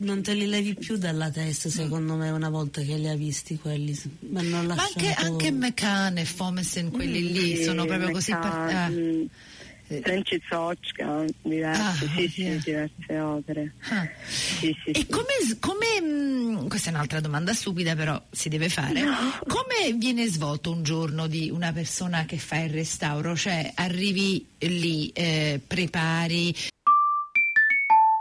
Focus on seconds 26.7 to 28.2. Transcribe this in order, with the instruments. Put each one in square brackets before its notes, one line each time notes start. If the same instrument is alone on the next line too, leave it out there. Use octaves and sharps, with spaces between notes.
[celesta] D6
D7
A6
C#7
A5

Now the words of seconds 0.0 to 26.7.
non te li levi più dalla testa secondo me una volta che li hai visti quelli ma, non ma anche, anche e Fomesin quelli lì Sì, sono proprio così par- ah. McCann, Francis Ochka, diverse, Ah, sì, sì, yeah. diverse opere. Ah. Sì, sì, E come, come, mh, questa è un'altra domanda stupida però si deve fare, come viene svolto un giorno di una persona che fa il restauro? Cioè arrivi lì, eh, prepari